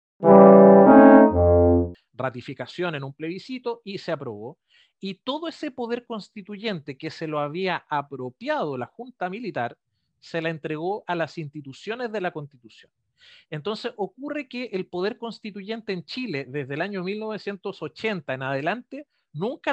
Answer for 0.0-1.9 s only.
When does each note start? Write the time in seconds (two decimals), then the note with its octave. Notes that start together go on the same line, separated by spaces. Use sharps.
0.23 C#3 E3 G3
0.84 A3 C4 C#4 D#4
1.31 F2